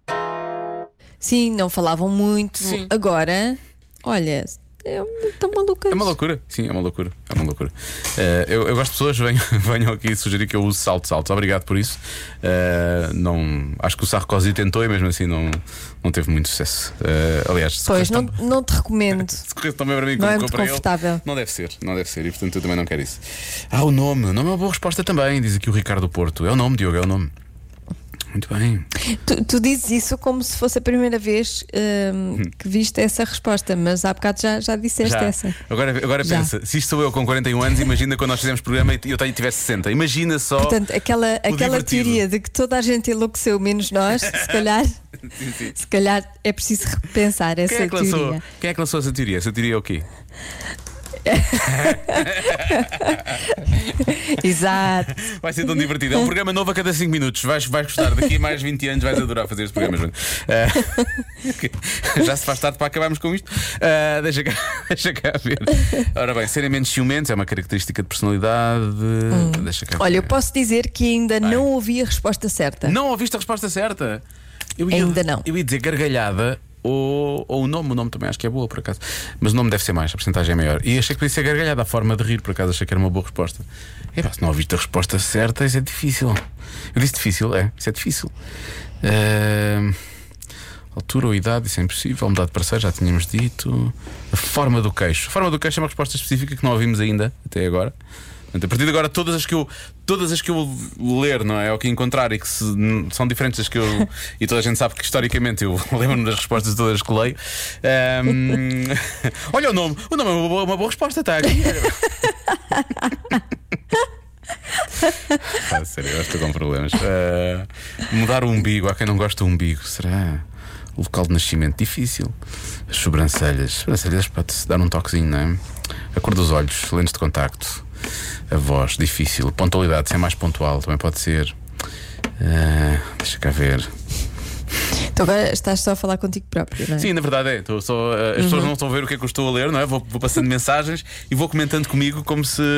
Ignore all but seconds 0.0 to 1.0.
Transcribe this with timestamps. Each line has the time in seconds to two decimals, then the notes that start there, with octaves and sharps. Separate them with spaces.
0.08 E3 G#3 D#4 F4